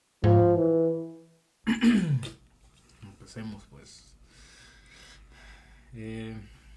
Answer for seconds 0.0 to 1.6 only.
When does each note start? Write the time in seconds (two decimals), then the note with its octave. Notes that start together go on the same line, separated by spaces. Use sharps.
0.24 G#2 F3
0.56 E3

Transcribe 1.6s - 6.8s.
Empecemos, pues. Eh,